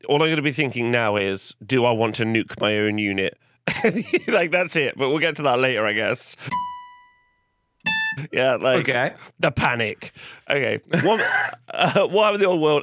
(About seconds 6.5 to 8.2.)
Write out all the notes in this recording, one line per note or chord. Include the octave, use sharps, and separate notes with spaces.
B5
A5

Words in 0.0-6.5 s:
all I'm going to be thinking now is, do I want to nuke my own unit? like that's it. But we'll get to that later, I guess.